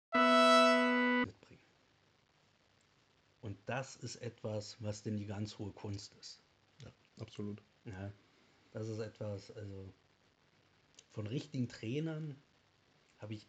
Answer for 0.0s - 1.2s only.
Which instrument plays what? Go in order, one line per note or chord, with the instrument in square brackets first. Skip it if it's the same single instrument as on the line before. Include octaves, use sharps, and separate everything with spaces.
[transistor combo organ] B3 [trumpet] E5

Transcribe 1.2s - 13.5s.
mitbringen. Und das ist etwas, was denn die ganz hohe Kunst ist. Ja, absolut. Ja, das ist etwas, also von richtigen Trainern habe ich